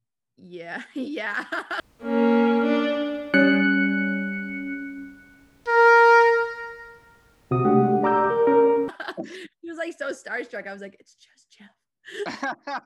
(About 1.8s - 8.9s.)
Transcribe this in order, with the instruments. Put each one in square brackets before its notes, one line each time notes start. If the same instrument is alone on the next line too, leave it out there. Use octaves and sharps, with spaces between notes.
[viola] A#3 C#4
D4
[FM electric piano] G3 C#4 F#6 C#7
[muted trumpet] A#4
[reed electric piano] C2 C3 F#4 D#6
G#3 A3 D4 G4 F#5
G4 D5 A#5 D6 E6 G6
A#4
C#4 A#4